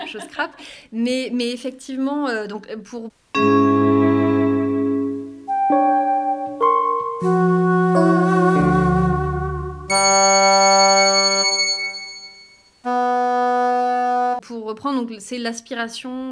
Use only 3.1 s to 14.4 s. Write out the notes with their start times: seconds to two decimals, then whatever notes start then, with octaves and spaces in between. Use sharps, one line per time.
3.35 G#2 C#4 E4 G#4
5.48 G5
5.70 D4 C#5
6.61 A#4 C6 C#6
7.22 F3 F#4
7.95 E4 C#5
8.56 D2 D3
9.90 G3 C#7
12.85 B3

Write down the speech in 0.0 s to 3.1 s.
je scrape. Mais, mais effectivement, euh, donc, pour,